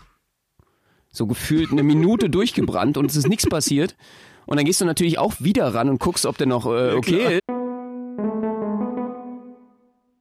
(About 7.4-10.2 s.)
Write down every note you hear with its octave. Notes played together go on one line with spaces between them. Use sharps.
B3
G#3
A3
A3
G#3
B3
B3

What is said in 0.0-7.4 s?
so gefühlt eine Minute durchgebrannt und es ist nichts passiert. Und dann gehst du natürlich auch wieder ran und guckst, ob der noch äh, okay